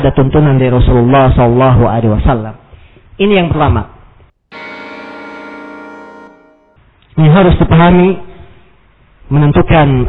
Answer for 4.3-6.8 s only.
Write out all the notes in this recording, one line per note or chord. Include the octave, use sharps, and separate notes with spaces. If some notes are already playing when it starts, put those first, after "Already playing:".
F2 G#3 C#4 D4 A#4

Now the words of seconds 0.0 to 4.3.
ada tuntunan dari Rasulullah Sallallahu Alaihi Wasallam. Ini yang pertama.